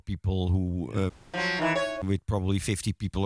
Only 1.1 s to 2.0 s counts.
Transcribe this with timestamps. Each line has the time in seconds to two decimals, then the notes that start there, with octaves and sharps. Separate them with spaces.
1.34 F3 F#3
1.58 D#3 E3
1.75 C#5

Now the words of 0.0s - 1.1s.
people who uh,